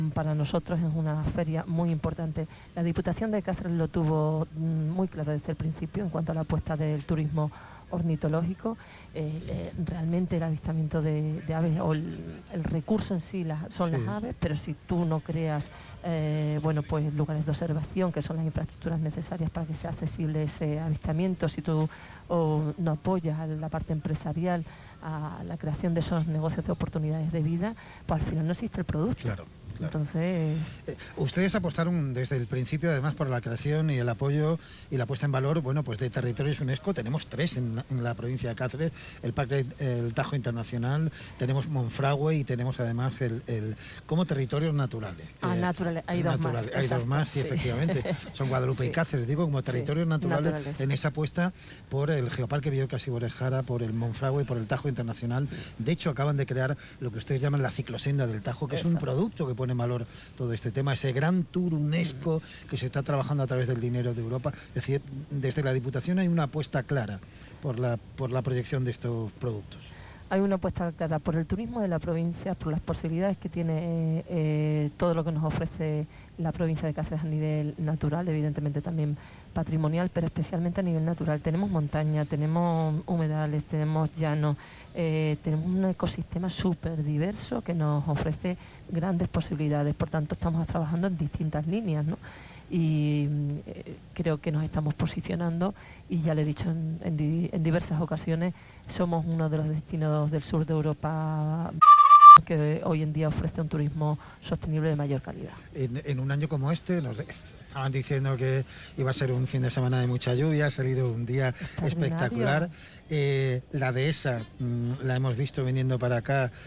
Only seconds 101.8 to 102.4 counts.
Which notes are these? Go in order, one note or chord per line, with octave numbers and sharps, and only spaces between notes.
D#6
D6
D6
C#6
D6
D6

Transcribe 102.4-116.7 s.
que hoy en día ofrece un turismo sostenible de mayor calidad. En, un año como este, nos estaban diciendo que iba a ser un fin de semana de mucha lluvia, ha salido un día espectacular. Eh, la dehesa mmm, la hemos visto viniendo para acá,